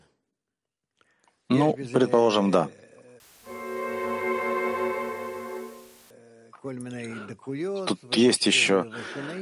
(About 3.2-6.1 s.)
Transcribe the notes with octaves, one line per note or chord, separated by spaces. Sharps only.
A#3 F#4 A4 C5 C#5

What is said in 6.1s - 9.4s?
Тут есть еще